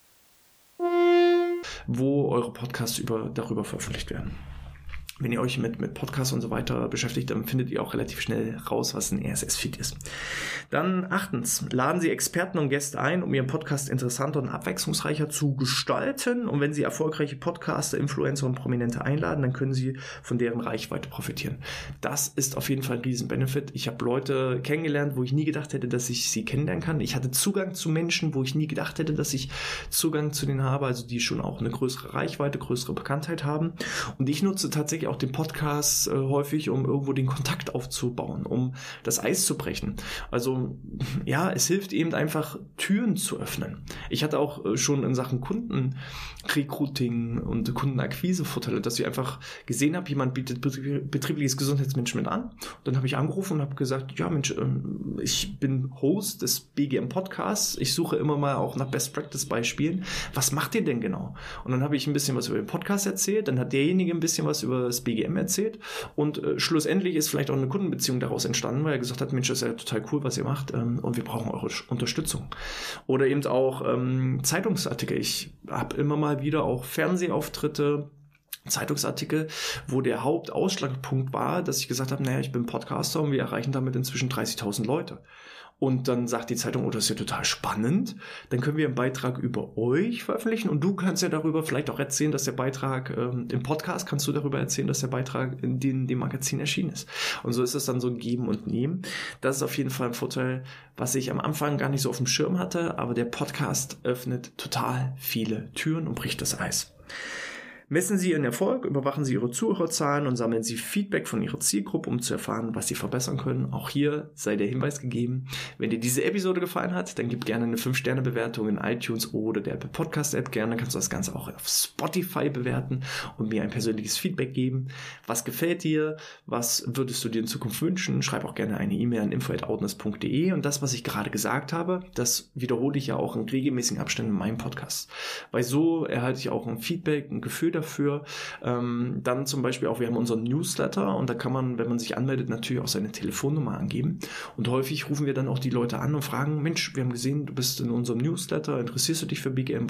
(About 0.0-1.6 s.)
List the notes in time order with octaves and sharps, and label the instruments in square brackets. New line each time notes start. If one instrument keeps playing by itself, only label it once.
[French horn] F4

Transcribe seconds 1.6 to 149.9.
wo eure Podcasts über, darüber veröffentlicht werden wenn ihr euch mit, mit Podcasts und so weiter beschäftigt, dann findet ihr auch relativ schnell raus, was ein RSS-Feed ist. Dann achtens, laden Sie Experten und Gäste ein, um Ihren Podcast interessanter und abwechslungsreicher zu gestalten. Und wenn Sie erfolgreiche Podcaster, Influencer und Prominente einladen, dann können Sie von deren Reichweite profitieren. Das ist auf jeden Fall ein riesen Benefit. Ich habe Leute kennengelernt, wo ich nie gedacht hätte, dass ich sie kennenlernen kann. Ich hatte Zugang zu Menschen, wo ich nie gedacht hätte, dass ich Zugang zu denen habe, also die schon auch eine größere Reichweite, größere Bekanntheit haben. Und ich nutze tatsächlich auch den Podcast äh, häufig, um irgendwo den Kontakt aufzubauen, um das Eis zu brechen. Also ja, es hilft eben einfach Türen zu öffnen. Ich hatte auch äh, schon in Sachen Kundenrecruiting und Kundenakquise Vorteile, dass ich einfach gesehen habe, jemand bietet betriebliches Gesundheitsmanagement an. Und dann habe ich angerufen und habe gesagt, ja Mensch, ähm, ich bin Host des BGM Podcasts. Ich suche immer mal auch nach Best Practice Beispielen. Was macht ihr denn genau? Und dann habe ich ein bisschen was über den Podcast erzählt. Dann hat derjenige ein bisschen was über das BGM erzählt und äh, schlussendlich ist vielleicht auch eine Kundenbeziehung daraus entstanden, weil er gesagt hat, Mensch, das ist ja total cool, was ihr macht ähm, und wir brauchen eure Unterstützung. Oder eben auch ähm, Zeitungsartikel. Ich habe immer mal wieder auch Fernsehauftritte, Zeitungsartikel, wo der Hauptausschlagpunkt war, dass ich gesagt habe, naja, ich bin Podcaster und wir erreichen damit inzwischen 30.000 Leute und dann sagt die Zeitung, oh, das ist ja total spannend, dann können wir einen Beitrag über euch veröffentlichen und du kannst ja darüber vielleicht auch erzählen, dass der Beitrag ähm, im Podcast kannst du darüber erzählen, dass der Beitrag in dem, dem Magazin erschienen ist. Und so ist es dann so ein Geben und Nehmen. Das ist auf jeden Fall ein Vorteil, was ich am Anfang gar nicht so auf dem Schirm hatte, aber der Podcast öffnet total viele Türen und bricht das Eis. Messen Sie Ihren Erfolg, überwachen Sie Ihre Zuhörerzahlen und sammeln Sie Feedback von Ihrer Zielgruppe, um zu erfahren, was Sie verbessern können. Auch hier sei der Hinweis gegeben. Wenn dir diese Episode gefallen hat, dann gib gerne eine 5-Sterne-Bewertung in iTunes oder der Podcast-App. Gerne kannst du das Ganze auch auf Spotify bewerten und mir ein persönliches Feedback geben. Was gefällt dir? Was würdest du dir in Zukunft wünschen? Schreib auch gerne eine E-Mail an info.outness.de und das, was ich gerade gesagt habe, das wiederhole ich ja auch in regelmäßigen Abständen in meinem Podcast. Weil so erhalte ich auch ein Feedback, ein Gefühl dafür. Ähm, dann zum Beispiel auch, wir haben unseren Newsletter und da kann man, wenn man sich anmeldet, natürlich auch seine Telefonnummer angeben. Und häufig rufen wir dann auch die Leute an und fragen, Mensch, wir haben gesehen, du bist in unserem Newsletter, interessierst du dich für BGM?